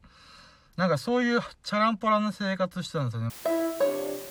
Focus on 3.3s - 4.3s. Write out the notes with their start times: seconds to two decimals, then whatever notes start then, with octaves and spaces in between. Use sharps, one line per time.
3.45 E4 E5
3.80 C3 F3 D4 C#5